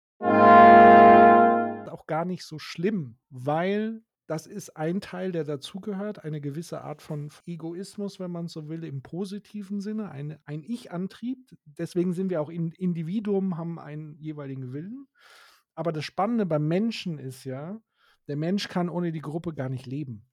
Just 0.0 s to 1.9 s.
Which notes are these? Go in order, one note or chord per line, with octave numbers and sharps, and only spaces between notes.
G#2 G#3 A#3 C4 F4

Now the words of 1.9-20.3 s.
auch gar nicht so schlimm, weil das ist ein Teil, der dazugehört, eine gewisse Art von Egoismus, wenn man so will, im positiven Sinne, ein, ein Ich-Antrieb. Deswegen sind wir auch in Individuum, haben einen jeweiligen Willen. Aber das Spannende beim Menschen ist ja, der Mensch kann ohne die Gruppe gar nicht leben.